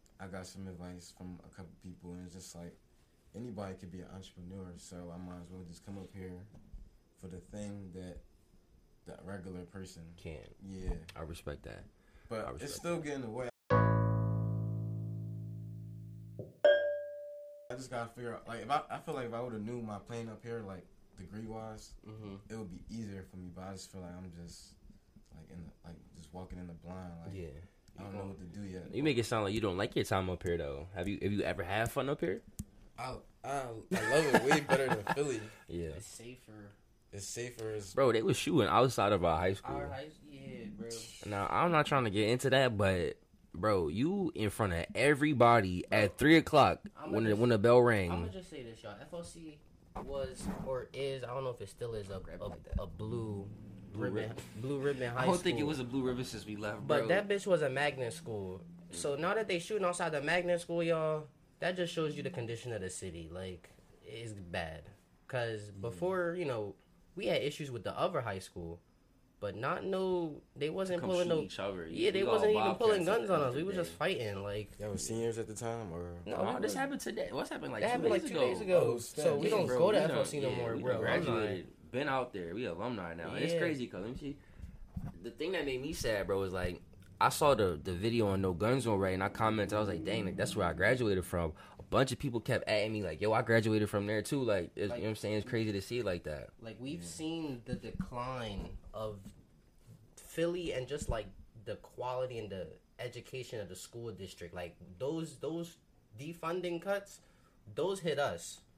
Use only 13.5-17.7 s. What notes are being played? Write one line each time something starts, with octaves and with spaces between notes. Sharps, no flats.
A1 B4 C#5
D5